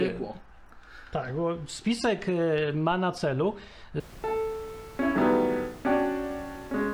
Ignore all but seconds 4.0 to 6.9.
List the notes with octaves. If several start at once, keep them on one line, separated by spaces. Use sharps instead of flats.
A4
C#4 E4
A2 D#3 F#3 G3 A3 B3
C#4 D4 F#4 D5 G5
G#3 C#4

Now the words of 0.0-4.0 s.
piekło. Tak, bo spisek y, ma na celu